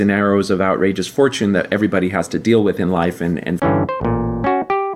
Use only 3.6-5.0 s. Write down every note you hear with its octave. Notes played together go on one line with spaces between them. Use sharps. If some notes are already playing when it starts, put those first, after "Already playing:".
G2 D3 E3 C#4
C5
A1 A#2
C#4 F#4
G4